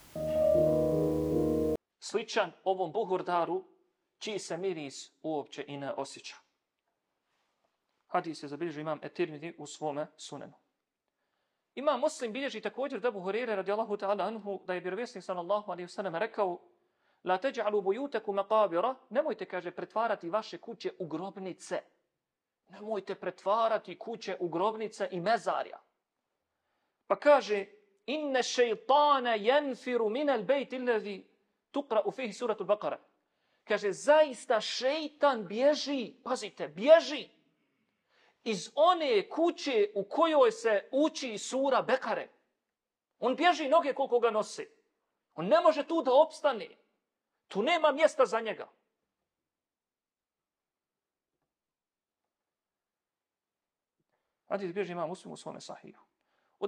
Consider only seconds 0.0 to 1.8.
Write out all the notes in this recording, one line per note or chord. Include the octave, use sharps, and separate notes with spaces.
D#2 D#5
D#5
D5
D#3 A#3 F4
B4
D#2 G#4
D#3 A#3 F4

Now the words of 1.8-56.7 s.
sličan ovom buhurdaru, čiji se miris uopće i ne osjeća. Hadis je zabilježio imam Etirmidi u svome sunenu. Ima muslim bilježi također da Buhurire radijallahu ta'ala anhu da je vjerovjesnik sallallahu alaihi sallam rekao La teđa'alu bujuteku maqabira, nemojte, kaže, pretvarati vaše kuće u grobnice. Nemojte pretvarati kuće u grobnice i mezarja. Pa kaže, inne šeitane jenfiru minel bejt illazi tukra u fihi suratul Baqara. Kaže, zaista šeitan bježi, pazite, bježi iz one kuće u kojoj se uči sura Bekare. On bježi noge koliko ga nosi. On ne može tu da opstane. Tu nema mjesta za njega. Hadis bježi imam muslim u svome sahiju. U